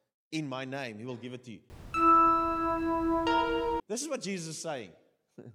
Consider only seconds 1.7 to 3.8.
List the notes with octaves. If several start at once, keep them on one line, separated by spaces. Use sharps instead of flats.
E4 E6
A#4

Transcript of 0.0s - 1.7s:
in my name, he will give it to you.